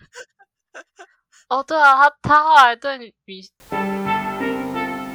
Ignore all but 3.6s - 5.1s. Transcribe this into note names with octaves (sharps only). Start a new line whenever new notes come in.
G3 A4
G1 A4
C4 A#4
F4 A4